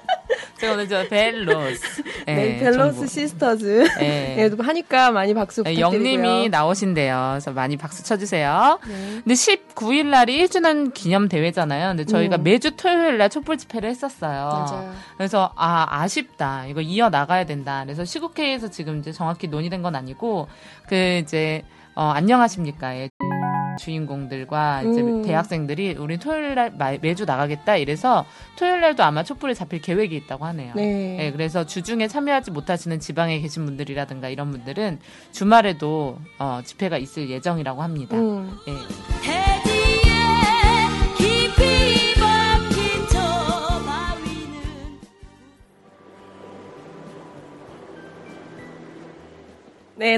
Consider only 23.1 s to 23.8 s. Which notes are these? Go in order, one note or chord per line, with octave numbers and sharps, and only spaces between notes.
C#3 F#3 C#4 B5
G#5
F#5
G#5